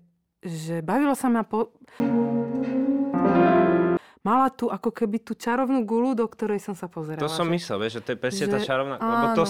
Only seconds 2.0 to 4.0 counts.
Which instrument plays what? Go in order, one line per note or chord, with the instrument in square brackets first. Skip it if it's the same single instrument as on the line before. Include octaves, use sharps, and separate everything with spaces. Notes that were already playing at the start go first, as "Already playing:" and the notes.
Already playing: [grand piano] C#3 [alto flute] A#3
[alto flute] C4
C4
C#4
[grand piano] F3 [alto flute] C4
[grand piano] G3
F4
E4